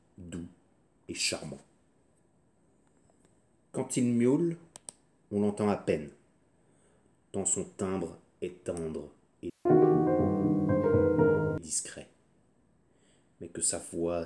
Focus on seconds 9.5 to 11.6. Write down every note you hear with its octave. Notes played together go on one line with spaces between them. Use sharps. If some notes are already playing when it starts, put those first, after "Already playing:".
F4
D#3 F#4
G4
D#3
C5
G2
D#3
G#2 C5
A#4
G#2 B4
D#3 A#4
A#4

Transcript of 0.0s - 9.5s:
doux et charmant. Quand il miaule, on l'entend à peine, tant son timbre est tendre et